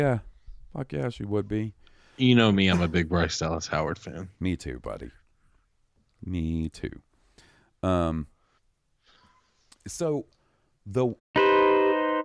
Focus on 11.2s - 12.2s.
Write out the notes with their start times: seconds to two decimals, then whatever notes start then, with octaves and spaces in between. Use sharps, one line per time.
11.36 D#4 G4 B4 C5